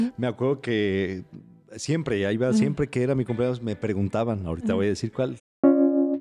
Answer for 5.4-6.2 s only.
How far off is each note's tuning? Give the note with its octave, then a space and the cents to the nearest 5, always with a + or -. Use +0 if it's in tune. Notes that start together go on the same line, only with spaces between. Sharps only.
C#4 +0 F4 -10 D5 +35